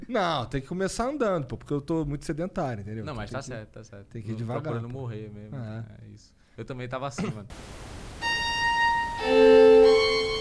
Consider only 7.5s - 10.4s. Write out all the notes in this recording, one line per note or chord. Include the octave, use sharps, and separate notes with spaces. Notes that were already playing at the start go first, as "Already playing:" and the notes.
A#5
C4 A4
C6 C#6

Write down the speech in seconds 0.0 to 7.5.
Não, tem que começar andando, pô, porque eu tô muito sedentário, entendeu? Não, mas tá que- certo, tá certo. tem que ir devagar, Procurando pô. morrer mesmo. É. É isso. Eu também tava assim, mano.